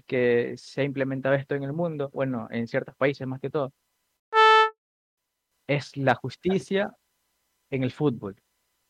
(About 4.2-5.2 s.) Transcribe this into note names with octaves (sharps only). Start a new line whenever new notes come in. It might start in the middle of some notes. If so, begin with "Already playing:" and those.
A4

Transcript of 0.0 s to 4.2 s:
que se ha implementado esto en el mundo, bueno, en ciertos países más que todo,